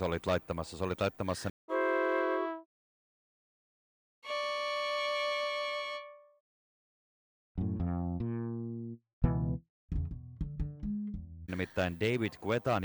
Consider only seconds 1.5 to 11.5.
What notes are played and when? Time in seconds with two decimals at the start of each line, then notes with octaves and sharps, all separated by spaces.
1.70 E4 F#4 G#4 C5 C#6
4.26 D5 C#6
7.58 F#2 A2
7.80 F2
8.20 A#2
9.24 C#2 B2 E3 B3
9.92 E2 C#3
10.11 B2
10.41 D3
10.60 D3
10.83 G#3
11.14 E2